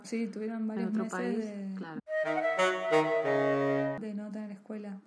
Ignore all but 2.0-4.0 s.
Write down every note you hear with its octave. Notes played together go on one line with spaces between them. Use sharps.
D#5
D#3 E5
F#5
E5
F#3
E5
D#3
E5
C#3 D#5
D#5